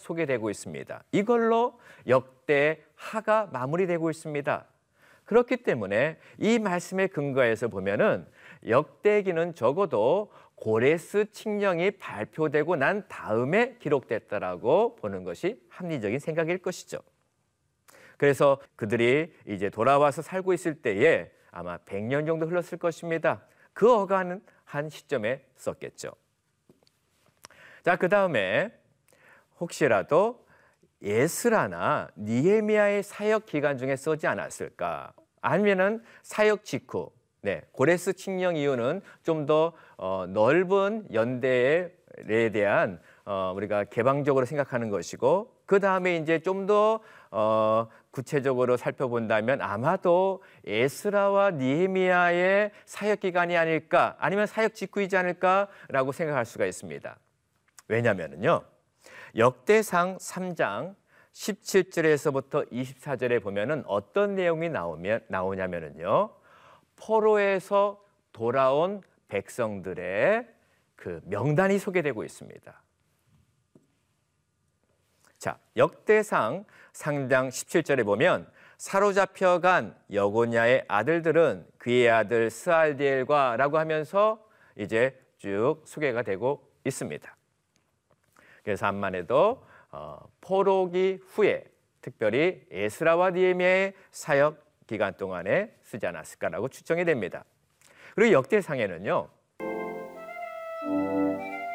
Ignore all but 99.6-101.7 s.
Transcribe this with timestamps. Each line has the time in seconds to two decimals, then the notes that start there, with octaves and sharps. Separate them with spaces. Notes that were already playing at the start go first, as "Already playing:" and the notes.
Already playing: C2 C3 F3 A3 E4 C5
100.15 E5
100.27 F5
100.40 F5
100.44 E5
100.82 G2 E3 B3 D4
101.38 G5
101.51 F5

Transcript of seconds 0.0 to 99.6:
소개되고 있습니다. 이걸로 역대 하가 마무리되고 있습니다. 그렇기 때문에 이 말씀의 근거에서 보면은 역대기는 적어도 고레스 칙령이 발표되고 난 다음에 기록됐다라고 보는 것이 합리적인 생각일 것이죠. 그래서 그들이 이제 돌아와서 살고 있을 때에 아마 100년 정도 흘렀을 것입니다. 그 어간은 한 시점에 썼겠죠. 자, 그 다음에 혹시라도 예스라나 니에미아의 사역 기간 중에 쓰지 않았을까? 아니면은 사역 직후 네, 고레스 칙령 이유는 좀더 어, 넓은 연대에 대한 어, 우리가 개방적으로 생각하는 것이고 그 다음에 이제 좀더 어, 구체적으로 살펴본다면 아마도 에스라와 니에미아의 사역 기간이 아닐까 아니면 사역 직후이지 않을까라고 생각할 수가 있습니다. 왜냐하면요 역대상 3장 17절에서부터 24절에 보면은 어떤 내용이 나오면 나오냐면은요. 포로에서 돌아온 백성들의 그 명단이 소개되고 있습니다. 자, 역대상 상장 17절에 보면 사로잡혀간 여고냐의 아들들은 그의 아들 스알디엘과라고 하면서 이제 쭉 소개가 되고 있습니다. 그래서 암만 해도 어, 포로기 후에 특별히 에스라와 니에미의 사역 기간 동안에 쓰지 않았을까라고 추정이 됩니다. 그리고 역대상에는요,